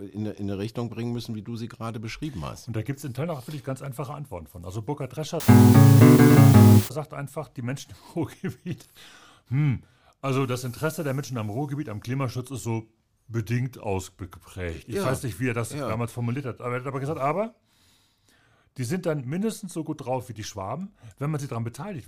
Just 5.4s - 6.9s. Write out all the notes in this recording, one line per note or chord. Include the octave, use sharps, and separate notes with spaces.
G#2 B2
A2 C#3
B2 D3
B2 D3
B2
A2 C#3
G#2 B2